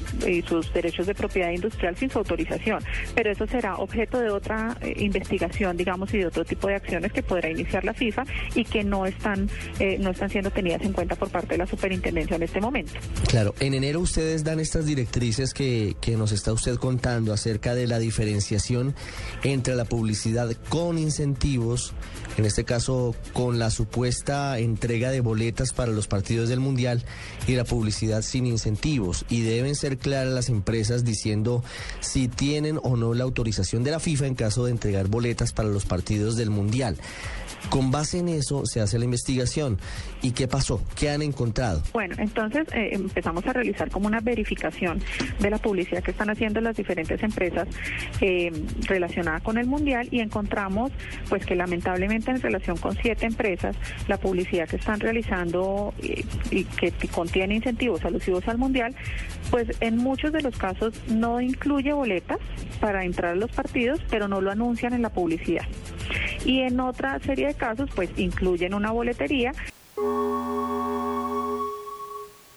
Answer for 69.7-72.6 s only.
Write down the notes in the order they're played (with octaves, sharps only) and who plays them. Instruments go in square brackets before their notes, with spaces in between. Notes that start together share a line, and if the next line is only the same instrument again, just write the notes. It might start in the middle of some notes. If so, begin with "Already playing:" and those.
[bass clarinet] E2 [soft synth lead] G#4 [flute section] C#6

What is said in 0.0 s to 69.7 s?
y sus derechos de propiedad industrial sin su autorización. Pero eso será objeto de otra eh, investigación, digamos, y de otro tipo de acciones que podrá iniciar la FIFA y que no están, eh, no están siendo tenidas en cuenta por parte de la superintendencia en este momento. Claro, en enero ustedes dan estas directrices que, que nos está usted contando acerca de la diferenciación entre la publicidad con incentivos, en este caso con la supuesta entrega de boletas para los partidos del Mundial y la publicidad sin incentivos. Y deben ser claras las empresas diciendo si tienen o no la autorización de la FIFA en caso de entregar boletas para los partidos del Mundial. Con base en eso se hace la investigación. ¿Y qué pasó? ¿Qué han encontrado? Bueno, entonces eh, empezamos a realizar como una verificación de la publicidad que están haciendo las diferentes empresas eh, relacionada con el Mundial y encontramos pues que lamentablemente en relación con siete empresas la publicidad que están realizando eh, y que contiene incentivos alusivos al Mundial pues en muchos de los casos no incluye boletas para entrar a los partidos pero no lo anuncian en la publicidad y en otra serie de casos pues incluyen una boletería,